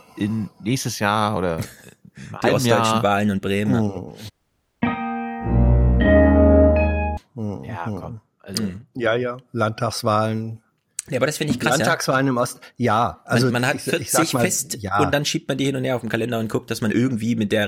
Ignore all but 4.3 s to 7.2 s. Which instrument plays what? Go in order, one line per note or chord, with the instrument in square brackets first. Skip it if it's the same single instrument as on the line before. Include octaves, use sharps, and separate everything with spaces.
[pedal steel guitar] A#3 G5 D#6
[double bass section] B1 A#2
[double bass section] D#2 G#3 [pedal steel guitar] C#4 D#5
[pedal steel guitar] G#5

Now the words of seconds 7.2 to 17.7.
Mhm. Ja, komm. Also, Ja, ja. Landtagswahlen. Ja, aber das finde ich krass. Ja? Landtagswahlen im Osten. Ja, also man, man hat ich, 40 ich sag mal, fest ja, und dann schiebt man die hin und her auf dem Kalender und guckt, dass man irgendwie mit der